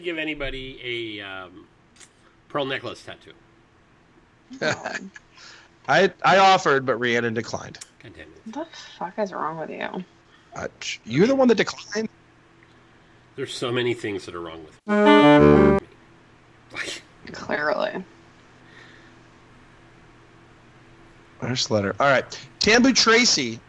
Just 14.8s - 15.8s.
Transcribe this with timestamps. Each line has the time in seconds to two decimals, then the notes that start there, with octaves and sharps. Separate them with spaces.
14.89 G#3
15.06 D4
15.23 D3
15.39 D2
15.55 G3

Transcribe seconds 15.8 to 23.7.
me. Like, Clearly. First letter. All right. Tambu Tracy